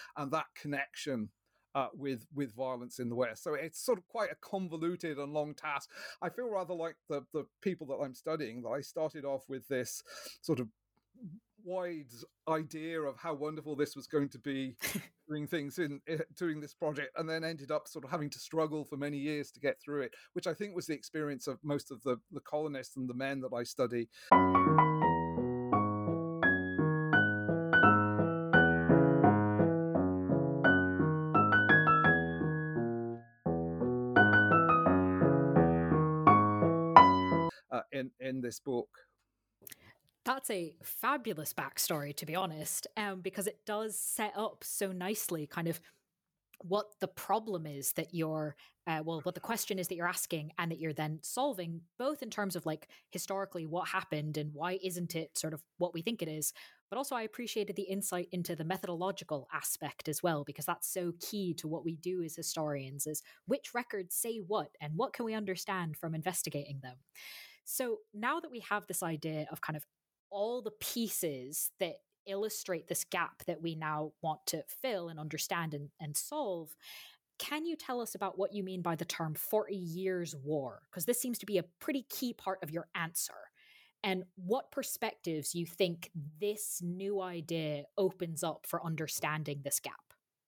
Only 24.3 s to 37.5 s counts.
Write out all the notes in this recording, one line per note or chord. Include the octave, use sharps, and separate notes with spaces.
F#2 B5
C#6
D#3
B5
E2 A#5
B2
G#2 C#6
E3
F#2 G#6
D#3
G#2 F#6
E3
F#6
G#2 E6
E3
E2 F#6
C#3 E3
G#2
E3
F#2
C#3 E3
F#2 F#6
D#3
G#2 E6
F#6
D#3 G#6
E6
E2 G#6
D#3
A#2
E2
B2
G#2 F#6
F#6
E3 E6
D#6
F#2
C#3 E3
E2
D#3
G#2 C#6
E3
F#2 B5
E3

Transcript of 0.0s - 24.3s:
and that connection uh, with with violence in the West. So it's sort of quite a convoluted and long task. I feel rather like the the people that I'm studying that I started off with this sort of wide idea of how wonderful this was going to be doing things in eh, doing this project and then ended up sort of having to struggle for many years to get through it which i think was the experience of most of the, the colonists and the men that i study